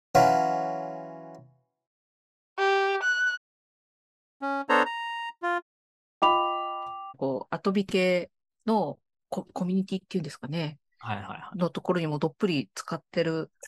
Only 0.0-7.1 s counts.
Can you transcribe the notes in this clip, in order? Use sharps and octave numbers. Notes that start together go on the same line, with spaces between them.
E3 F#3 C#4 F4 F#4
G4
F#6
C#4
B3 D4 A4 C5 C#5 A#5
A#5
F4
F4 D#5 G5 B5 D6 F7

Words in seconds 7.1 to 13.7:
こう、アトビ系のココミュニティっていうんですかね。はいはいはい。のところにもどっぷり使ってる